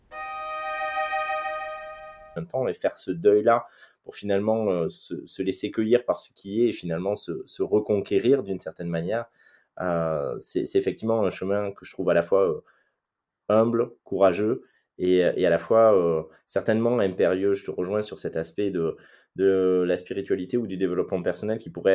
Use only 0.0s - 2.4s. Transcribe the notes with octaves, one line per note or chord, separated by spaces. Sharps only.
D#5 G5